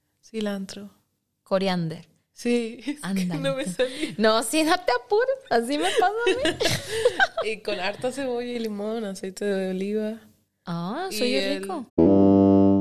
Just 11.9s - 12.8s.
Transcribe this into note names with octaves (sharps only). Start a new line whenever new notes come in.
E2
G2